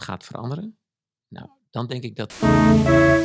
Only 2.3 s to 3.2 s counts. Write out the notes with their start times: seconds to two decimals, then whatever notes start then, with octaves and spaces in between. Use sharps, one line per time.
2.43 B1 E2 C#3 A3 D#4
2.86 E4 C#5 E5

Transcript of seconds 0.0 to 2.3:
gaat veranderen, nou, dan denk ik dat